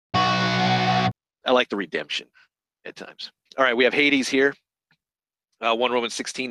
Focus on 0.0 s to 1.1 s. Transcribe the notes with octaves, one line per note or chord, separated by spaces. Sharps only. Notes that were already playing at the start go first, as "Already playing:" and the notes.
B1 F#4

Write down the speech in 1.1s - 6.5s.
I like the redemption at times. All right, we have Hades here. Uh, One Roman 16,